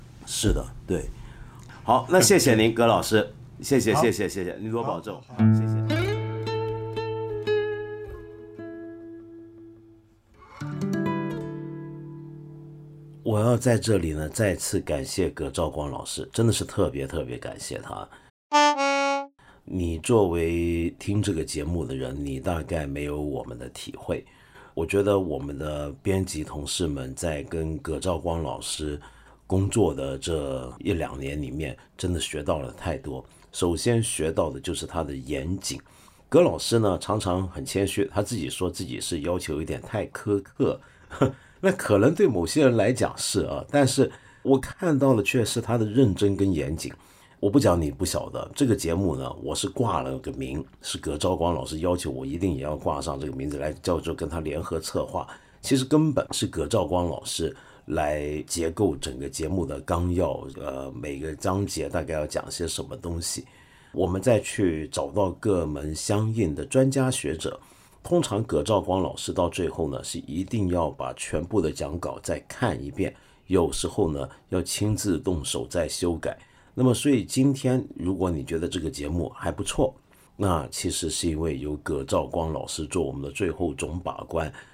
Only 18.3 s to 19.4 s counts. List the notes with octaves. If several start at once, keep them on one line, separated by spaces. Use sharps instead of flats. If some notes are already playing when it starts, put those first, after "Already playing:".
D4
C#4